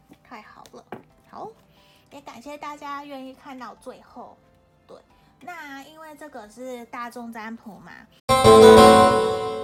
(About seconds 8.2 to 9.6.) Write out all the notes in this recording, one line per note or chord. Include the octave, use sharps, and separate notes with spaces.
C4
A2 C4
B3
F#3 C4